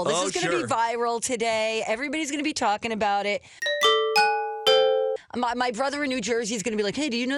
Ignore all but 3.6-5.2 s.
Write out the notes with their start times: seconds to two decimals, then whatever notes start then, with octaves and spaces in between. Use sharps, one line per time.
3.62 D5 A#6
3.81 A4 D6 B6
4.16 G#5 F#6
4.67 A4 C5 G5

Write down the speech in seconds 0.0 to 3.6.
This Oh, is going to sure. be viral today. Everybody's going to be talking about it.